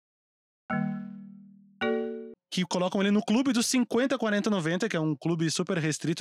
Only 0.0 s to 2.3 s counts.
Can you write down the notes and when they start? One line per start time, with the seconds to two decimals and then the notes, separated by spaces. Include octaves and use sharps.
0.70 D#3 G3 A#3
1.81 A#3 F#4 A4 D5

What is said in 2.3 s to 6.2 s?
que colocam ele no clube dos 50, 40, 90, que é um clube super restrito